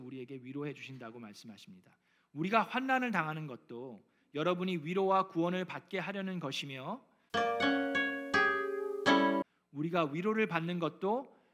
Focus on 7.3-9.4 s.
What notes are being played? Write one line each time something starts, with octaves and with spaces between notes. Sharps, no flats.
A#3 D5
C#4 F#5
C#5
G4 G#4
G3 C#4 E4 A4